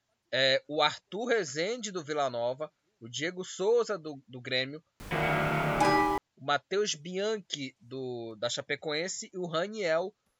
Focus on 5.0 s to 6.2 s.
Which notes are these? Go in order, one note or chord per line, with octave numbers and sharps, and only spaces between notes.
D3 D#3 F#3 F5
D#4 G4 G#5 B5